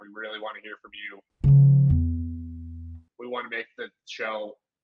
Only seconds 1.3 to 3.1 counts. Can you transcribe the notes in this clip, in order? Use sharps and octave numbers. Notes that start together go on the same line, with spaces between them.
C#3 F3
E2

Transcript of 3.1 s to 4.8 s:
We want to make the show